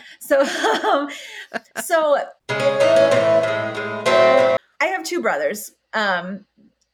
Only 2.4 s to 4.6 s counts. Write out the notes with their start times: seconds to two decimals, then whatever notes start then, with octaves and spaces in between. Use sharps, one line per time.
2.49 C#3 G#3
2.60 C#4
2.80 A2 E3 A3 D#4
2.96 C#4
3.11 A2 E3 A3 C4
3.43 A2 G#3
3.75 A2 G#3
4.06 A2 F#3 A3 C4
4.37 A2 F#3 A3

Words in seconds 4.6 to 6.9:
I have two brothers. Um,